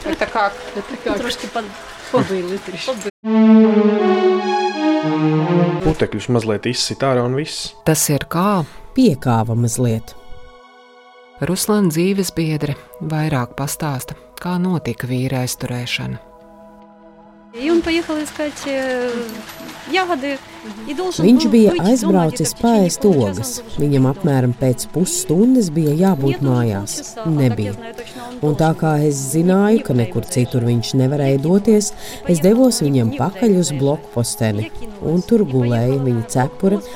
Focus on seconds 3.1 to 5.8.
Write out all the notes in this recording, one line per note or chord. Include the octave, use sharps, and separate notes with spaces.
A3
G#3
F#4
G#5
D#4
D#3
F3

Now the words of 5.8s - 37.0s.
Putekļus mazliet izsit ārā un viss. Tas ir kā Piekāva mazliet. Ruslāna dzīves biedre vairāk pastāsta, kā notika vīra aizturēšana. Viņš bija aizbraucis pāriest ogas. Viņam apmēram pēc pusstundas bija jābūt mājās. Nebija. Un tā kā es zināju, ka nekur citur viņš nevarēja doties, es devos viņam pakaļ uz blokposteni. Un tur gulēja viņa cepura,